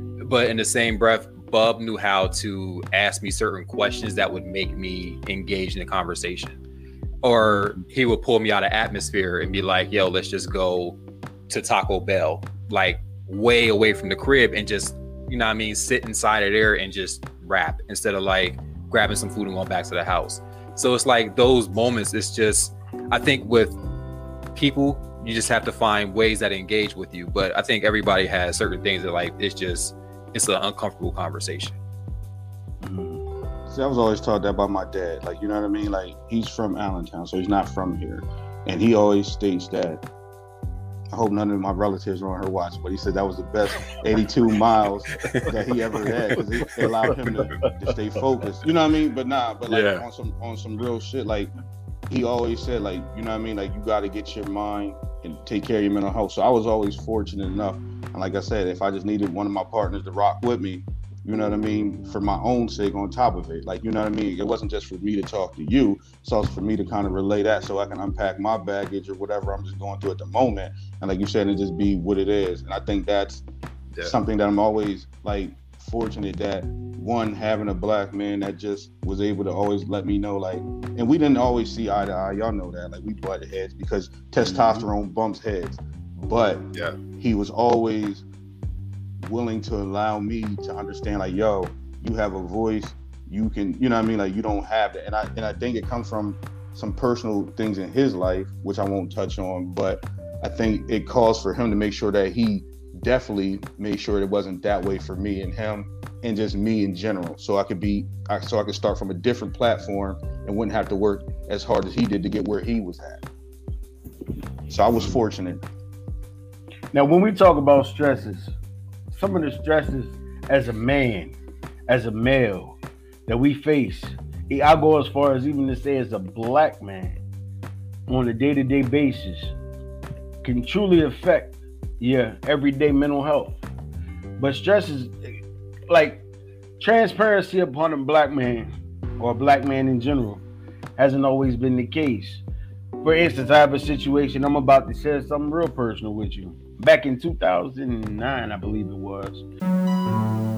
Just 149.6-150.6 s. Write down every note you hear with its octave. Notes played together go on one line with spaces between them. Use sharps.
F#3
B5
A2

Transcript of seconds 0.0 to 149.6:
But in the same breath, Bub knew how to ask me certain questions that would make me engage in the conversation. Or he would pull me out of atmosphere and be like, yo, let's just go to Taco Bell, like way away from the crib and just, you know what I mean, sit inside of there and just rap instead of like grabbing some food and going back to the house. So it's like those moments, it's just, I think with people, you just have to find ways that engage with you. But I think everybody has certain things that like, it's just, it's an uncomfortable conversation. Mm. See, I was always taught that by my dad. Like, you know what I mean? Like, he's from Allentown, so he's not from here. And he always states that I hope none of my relatives are on her watch, but he said that was the best 82 miles that he ever had because it it allowed him to, to stay focused. You know what I mean? But nah, but like Yeah. on some on some real shit, like he always said, like, you know what I mean? Like you gotta get your mind and take care of your mental health. So I was always fortunate enough. And like I said, if I just needed one of my partners to rock with me, you know what I mean, for my own sake on top of it. Like, you know what I mean? It wasn't just for me to talk to you, so it's also for me to kind of relay that so I can unpack my baggage or whatever I'm just going through at the moment. And like you said, it just be what it is. And I think that's Yeah. something that I'm always like fortunate that one having a black man that just was able to always let me know like and we didn't always see eye to eye y'all know that like we butted heads because testosterone mm-hmm. bumps heads but Yeah. he was always willing to allow me to understand like yo you have a voice you can you know what i mean like you don't have that and i and i think it comes from some personal things in his life which i won't touch on but i think it calls for him to make sure that he definitely made sure it wasn't that way for me and him and just me in general. So i could be I- so i could start from a different platform and wouldn't have to work as hard as he did to get where he was at. So i was fortunate. Now, when we talk about stresses, some of the stresses as a man, as a male, that we face, I go as far as even to say as a black man on a day to day basis, can truly affect your everyday mental health. But stress is like transparency upon a black man or a black man in general hasn't always been the case. For instance, I have a situation, I'm about to share something real personal with you. Back in 2009, I believe it was.